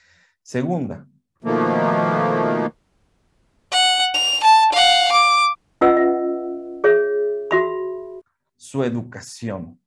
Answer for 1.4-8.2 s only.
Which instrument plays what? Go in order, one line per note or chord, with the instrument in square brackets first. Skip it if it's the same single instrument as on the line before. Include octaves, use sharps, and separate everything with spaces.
[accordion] B2 D#3 F3 A3 A#3
[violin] F#5
F7
A5
F5 F#5
D6
[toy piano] C#4 F4 B4 D#5 F#5 E6
E5
G#4 C#5 E5
F#4 E5 B5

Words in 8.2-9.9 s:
su educación.